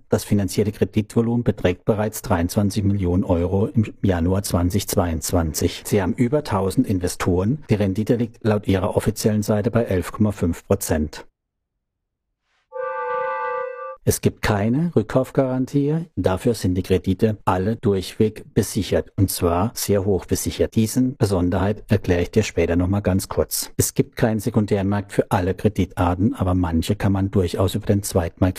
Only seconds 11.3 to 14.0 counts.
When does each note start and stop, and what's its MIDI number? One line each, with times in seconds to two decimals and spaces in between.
12.73 13.90 71
12.73 13.90 72
12.73 13.90 81
12.73 13.90 86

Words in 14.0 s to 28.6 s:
Es gibt keine Rückkaufgarantie. Dafür sind die Kredite alle durchweg besichert und zwar sehr hoch besichert. Diesen Besonderheit erkläre ich dir später nochmal ganz kurz. Es gibt keinen Sekundärmarkt für alle Kreditarten, aber manche kann man durchaus über den Zweitmarkt